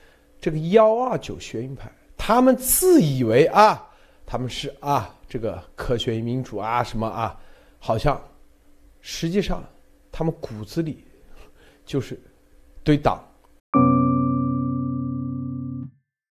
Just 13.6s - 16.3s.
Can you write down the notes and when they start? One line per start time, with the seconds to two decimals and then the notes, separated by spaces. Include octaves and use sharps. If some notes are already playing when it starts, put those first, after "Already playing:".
13.74 F#2 C3 B3 C#4 D6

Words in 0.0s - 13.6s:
这个幺二九学运派，他们自以为啊，他们是啊，这个科学与民主啊，什么啊，好像实际上他们骨子里就是对党